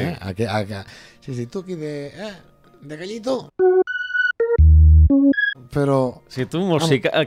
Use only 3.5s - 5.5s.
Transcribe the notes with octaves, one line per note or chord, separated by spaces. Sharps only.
F#4
F#6
A#4
D#2
C#4
G#6